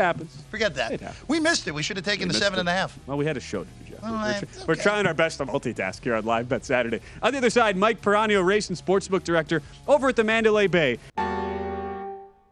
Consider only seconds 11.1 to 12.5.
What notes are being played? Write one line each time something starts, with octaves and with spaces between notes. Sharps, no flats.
E2 G3 A#3 F#4 G4 A5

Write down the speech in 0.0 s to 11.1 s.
It happens. Forget that. It happens. We missed it. We should have taken we the seven it. and a half. Well, we had a show to do, Jeff. Well, we're, okay. we're, trying our best to multitask here on Live Bet Saturday. On the other side, Mike Piranio, race and sportsbook director over at the Mandalay Bay,